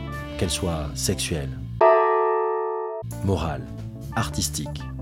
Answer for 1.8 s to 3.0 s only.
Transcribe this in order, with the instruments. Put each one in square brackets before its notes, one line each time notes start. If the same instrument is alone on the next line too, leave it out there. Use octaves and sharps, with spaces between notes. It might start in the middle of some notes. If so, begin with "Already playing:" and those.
[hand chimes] F#4 A4 E5 A5 A#5 D6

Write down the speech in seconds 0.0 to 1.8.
qu'elles soient sexuelles,